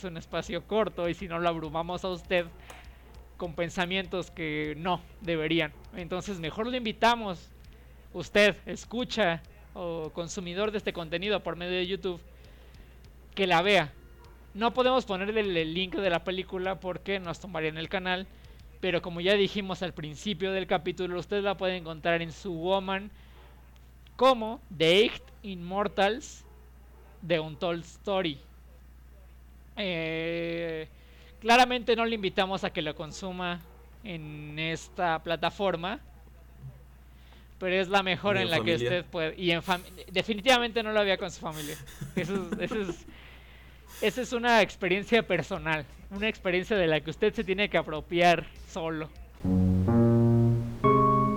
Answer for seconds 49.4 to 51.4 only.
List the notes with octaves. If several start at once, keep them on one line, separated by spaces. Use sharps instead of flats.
F#2
A#2
C3 G#3 C#6